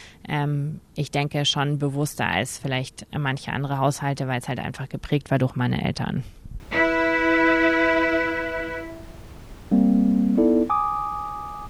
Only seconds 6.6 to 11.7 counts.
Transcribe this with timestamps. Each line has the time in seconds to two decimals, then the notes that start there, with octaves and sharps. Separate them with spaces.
6.73 E4 B4
9.71 G3 A#3 C4
10.37 B3 D#4 E4 A4 D5
10.70 G#5 D6 D#6